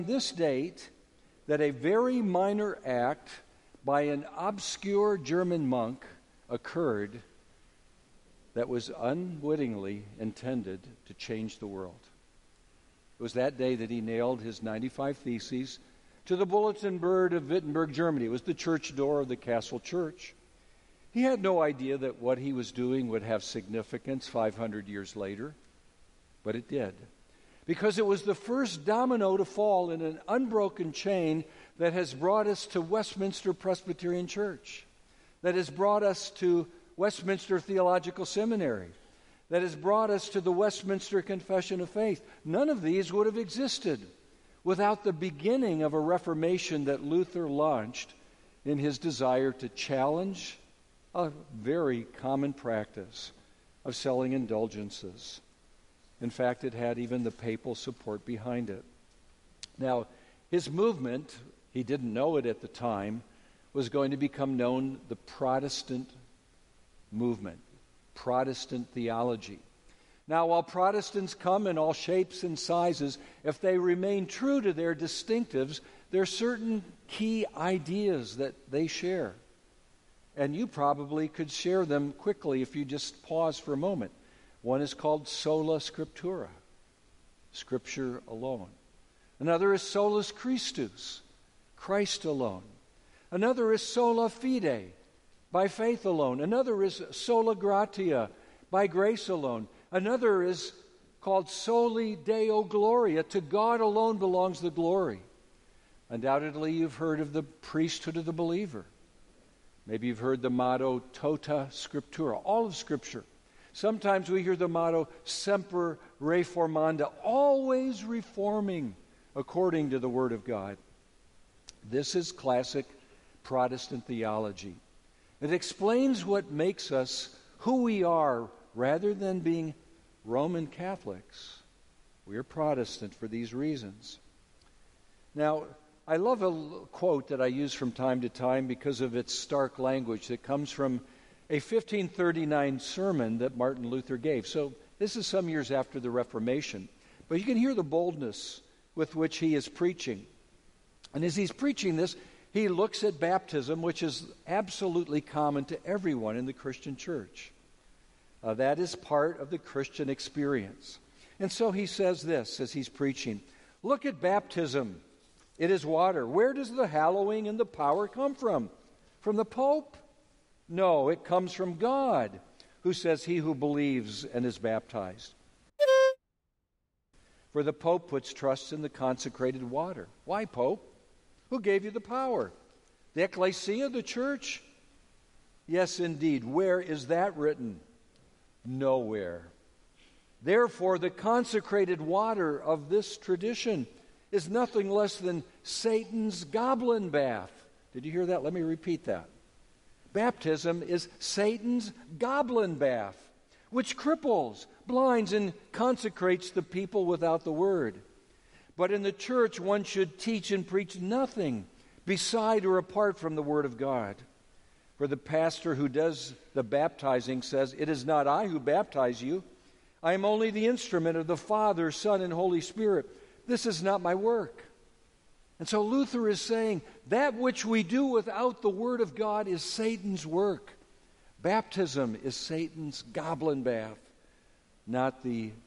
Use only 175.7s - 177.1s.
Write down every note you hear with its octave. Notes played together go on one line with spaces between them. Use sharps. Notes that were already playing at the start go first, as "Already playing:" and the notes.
D5
C5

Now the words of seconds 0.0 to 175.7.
this date that a very minor act by an obscure German monk occurred that was unwittingly intended to change the world. It was that day that he nailed his 95 Theses to the bulletin board of Wittenberg, Germany. It was the church door of the castle church. He had no idea that what he was doing would have significance 500 years later, but it did. Because it was the first domino to fall in an unbroken chain that has brought us to Westminster Presbyterian Church, that has brought us to Westminster Theological Seminary that has brought us to the Westminster Confession of Faith. None of these would have existed without the beginning of a Reformation that Luther launched in his desire to challenge a very common practice of selling indulgences. In fact, it had even the papal support behind it. Now, his movement, he didn't know it at the time, was going to become known the Protestant movement, Protestant theology. Now, while Protestants come in all shapes and sizes, if they remain true to their distinctives, there are certain key ideas that they share. And you probably could share them quickly if you just pause for a moment. One is called sola scriptura, Scripture alone. Another is solus Christus, Christ alone. Another is sola fide, by faith alone. Another is sola gratia, by grace alone. Another is called soli deo gloria. To God alone belongs the glory. Undoubtedly, you've heard of the priesthood of the believer. Maybe you've heard the motto tota scriptura, all of Scripture. Sometimes we hear the motto semper reformanda, always reforming according to the Word of God. This is classic Protestant theology. It explains what makes us who we are rather than being Roman Catholics. We are Protestant for these reasons. Now, I love a quote that I use from time to time because of its stark language that comes from a 1539 sermon that Martin Luther gave. So, this is some years after the Reformation. But you can hear the boldness with which he is preaching. And as he's preaching this, he looks at baptism, which is absolutely common to everyone in the Christian church. Uh, that is part of the Christian experience. And so he says this as he's preaching Look at baptism. It is water. Where does the hallowing and the power come from? From the Pope? No, it comes from God, who says, He who believes and is baptized.